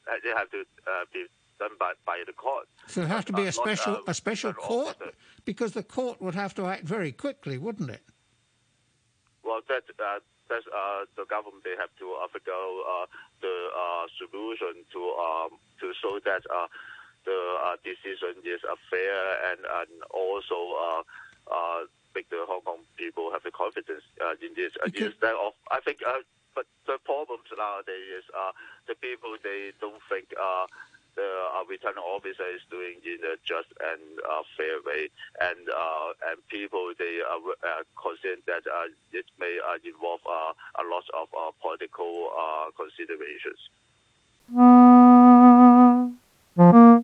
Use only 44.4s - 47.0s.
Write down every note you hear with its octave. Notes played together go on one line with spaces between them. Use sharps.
B3
F3
A#3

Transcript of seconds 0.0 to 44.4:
you have to be done by, by the court. So it has to be a special a special court officer. because the court would have to act very quickly, wouldn't it? Well, that uh, that's uh, the government. They have to uh, figure out uh, the uh, solution to um, to show that uh, the uh, decision is uh, fair and, and also uh, uh, make the Hong Kong people have the confidence uh, in this. Uh, instead of, I think, uh, but the problems nowadays is uh, the people they don't think uh, officer is doing in a just and uh, fair way, and uh, and people they are uh, concerned that uh, it may uh, involve uh, a lot of uh, political uh, considerations.